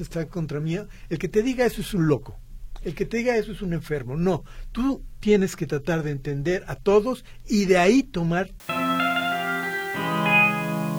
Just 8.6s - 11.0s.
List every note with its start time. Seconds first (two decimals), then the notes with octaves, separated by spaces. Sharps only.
8.69 F3 C4 E5
9.00 F5
9.16 F5
9.32 G4
9.63 G4
9.94 C#3 E3 G#3
10.26 G#4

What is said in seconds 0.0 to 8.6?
estás contra mí. El que te diga eso es un loco. El que te diga eso es un enfermo. No, tú tienes que tratar de entender a todos y de ahí tomar